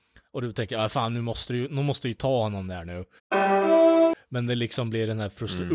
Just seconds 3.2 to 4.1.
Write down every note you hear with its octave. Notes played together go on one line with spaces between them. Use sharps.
G3
E4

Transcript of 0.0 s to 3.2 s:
Och du tänker, ah, fan nu måste du, nu måste du ta honom där nu.